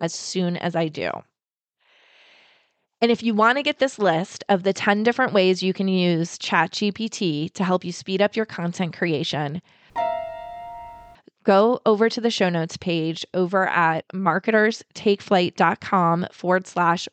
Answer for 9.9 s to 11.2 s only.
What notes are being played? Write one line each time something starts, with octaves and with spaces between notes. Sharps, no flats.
E5 F5 A#5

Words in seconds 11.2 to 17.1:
go over to the show notes page over at marketerstakeflight.com forward slash